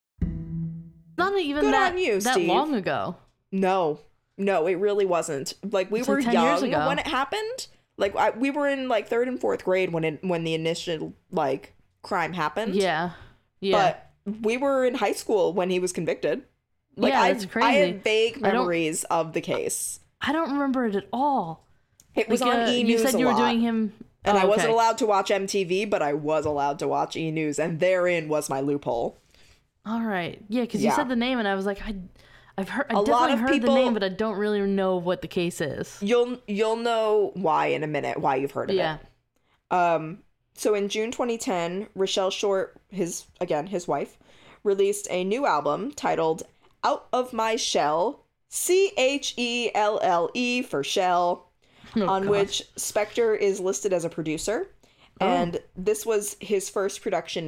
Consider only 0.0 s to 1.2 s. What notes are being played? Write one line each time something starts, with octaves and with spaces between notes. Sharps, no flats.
E3